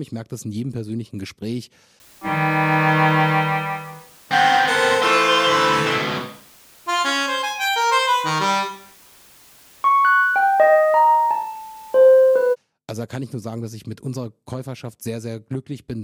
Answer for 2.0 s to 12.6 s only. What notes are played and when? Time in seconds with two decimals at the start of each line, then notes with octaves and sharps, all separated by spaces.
2.24 D#3 G3 D#4 B4
4.31 D#3 B3 C4 F#5 G5
4.67 A4 A#4 C5 F#5
5.02 E3 A3 F4 A4 E6
5.46 D2 B4
5.87 C#2 B2
6.88 F4
7.05 C#4
7.28 C5
7.43 G#5
7.59 G5
7.76 A#4
7.92 C5
8.07 B4
8.25 D#3
8.40 G3
9.84 C#6
10.05 F#6
10.36 G5
10.60 D#5
10.94 A#5
11.31 A5
11.94 C5
12.35 B4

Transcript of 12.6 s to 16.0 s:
Also da kann ich nur sagen, dass ich mit unserer Käuferschaft sehr, sehr glücklich bin,